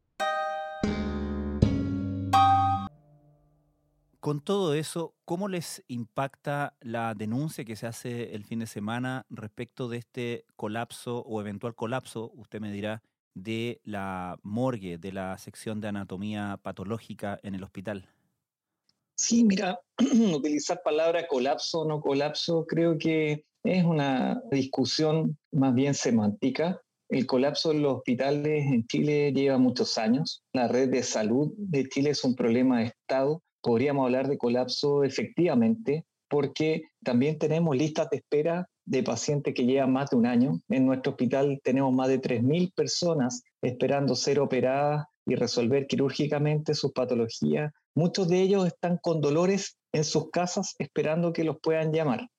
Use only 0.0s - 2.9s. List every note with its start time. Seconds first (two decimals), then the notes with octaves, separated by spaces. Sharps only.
0.20 D#5 G5
0.83 D2 G#3
1.62 G2 C#4
2.33 G5 C#6 D#6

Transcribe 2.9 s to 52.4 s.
Con todo eso, ¿cómo les impacta la denuncia que se hace el fin de semana respecto de este colapso o eventual colapso, usted me dirá, de la morgue, de la sección de anatomía patológica en el hospital? Sí, mira, utilizar palabra colapso o no colapso creo que es una discusión más bien semántica. El colapso de los hospitales en Chile lleva muchos años. La red de salud de Chile es un problema de Estado. Podríamos hablar de colapso efectivamente porque también tenemos listas de espera de pacientes que llevan más de un año. En nuestro hospital tenemos más de 3.000 personas esperando ser operadas y resolver quirúrgicamente sus patologías. Muchos de ellos están con dolores en sus casas esperando que los puedan llamar.